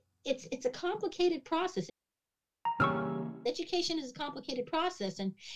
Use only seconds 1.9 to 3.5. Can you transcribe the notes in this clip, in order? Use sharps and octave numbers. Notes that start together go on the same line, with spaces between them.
A#5
C#3 E3 G3 A#3 C#4 C#6 E6 F6